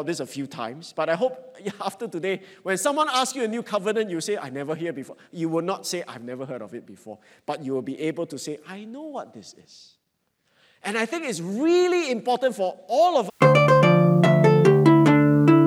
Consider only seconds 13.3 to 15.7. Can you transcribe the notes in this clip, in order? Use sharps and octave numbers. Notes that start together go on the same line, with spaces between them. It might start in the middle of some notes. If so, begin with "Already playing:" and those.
D2 C5
D5
C5
F3 D5
D2 E5
A4
D2 G4
E4
D3 D4
E4